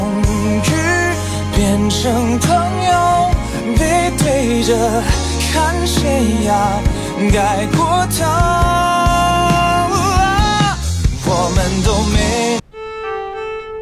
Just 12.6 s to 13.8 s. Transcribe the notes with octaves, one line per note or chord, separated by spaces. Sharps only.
A4
G4
A4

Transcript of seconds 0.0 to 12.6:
于变成朋友，背对着看斜阳盖过头。我们都没